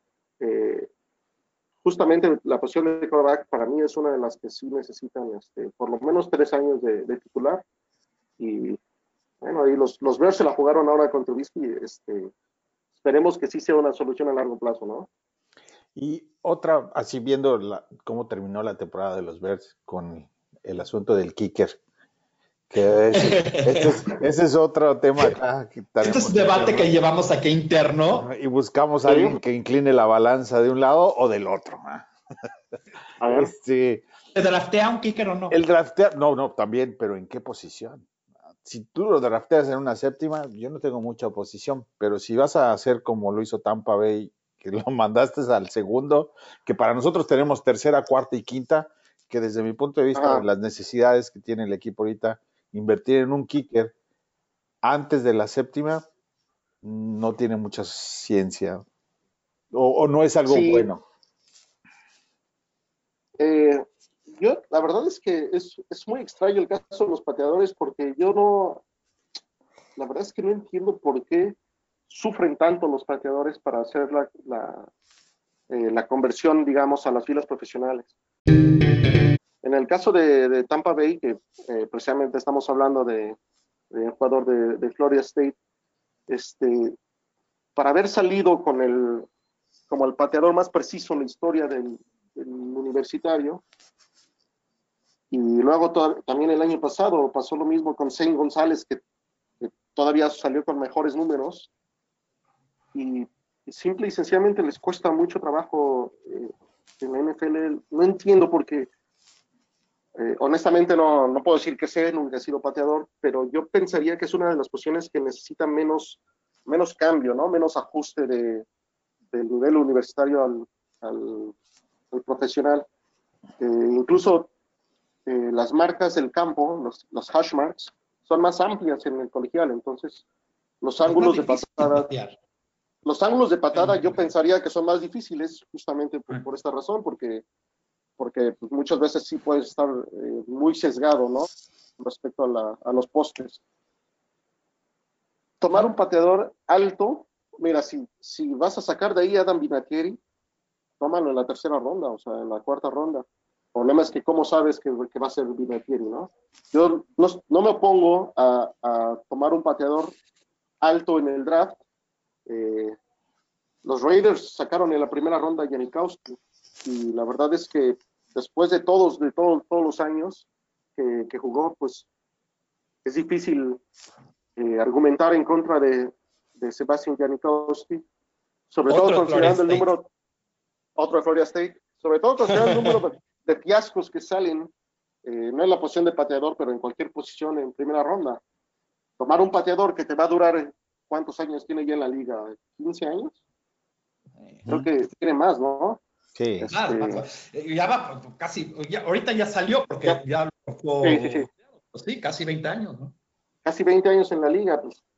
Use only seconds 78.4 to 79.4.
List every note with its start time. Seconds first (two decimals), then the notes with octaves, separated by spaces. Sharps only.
78.47 C3 D#3
78.81 A#2 D3
79.03 A2 C3
79.14 A#2 D3